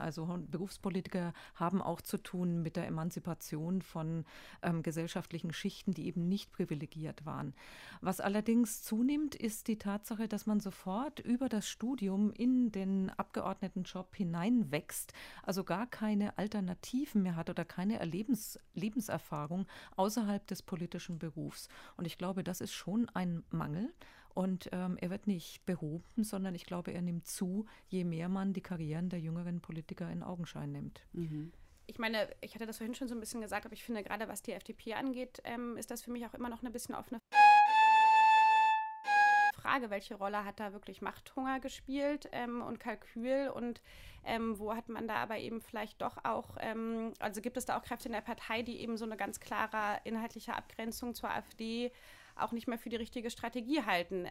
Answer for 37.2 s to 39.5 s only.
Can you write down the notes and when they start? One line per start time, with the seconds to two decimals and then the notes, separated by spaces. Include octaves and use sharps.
37.34 G#5
37.68 A5
39.07 G#5